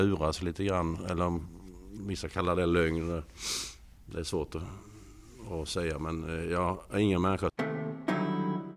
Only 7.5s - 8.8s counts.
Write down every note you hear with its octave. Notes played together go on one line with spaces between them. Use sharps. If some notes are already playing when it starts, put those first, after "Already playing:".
D#2 C3 A3
D3 D#3 F#3 G3 D#4 E4